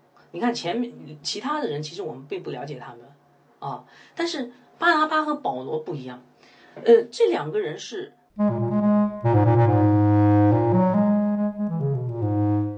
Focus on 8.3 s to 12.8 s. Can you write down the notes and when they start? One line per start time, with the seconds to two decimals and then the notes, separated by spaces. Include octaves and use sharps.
8.39 G#3
8.50 A#2
8.60 A#2
8.70 G#3
8.82 G#3
9.25 A#2
9.34 G#2
9.45 A#2
9.56 A#2
9.67 G#2
10.52 A#2
10.73 F#3
10.94 G#3
11.37 G#3
11.58 G#3
11.69 E3
11.80 C#3
11.94 B2
12.08 A#2
12.22 G#2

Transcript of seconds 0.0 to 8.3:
你看前面其他的人，其实我们并不了解他们啊。但是巴拿巴和保罗不一样，呃，这两个人是